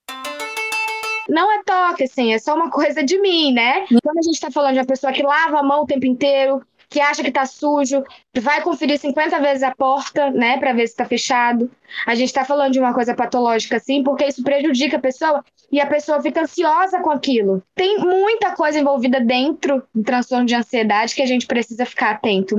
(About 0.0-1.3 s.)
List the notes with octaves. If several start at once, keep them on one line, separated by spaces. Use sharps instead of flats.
C4
D4
A4
A4
A4
A4
A4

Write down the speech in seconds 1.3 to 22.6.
Não é toque, assim, é só uma coisa de mim, né? Quando a gente tá falando de uma pessoa que lava a mão o tempo inteiro, que acha que tá sujo, vai conferir 50 vezes a porta, né, para ver se tá fechado. A gente tá falando de uma coisa patológica assim, porque isso prejudica a pessoa e a pessoa fica ansiosa com aquilo. Tem muita coisa envolvida dentro do transtorno de ansiedade que a gente precisa ficar atento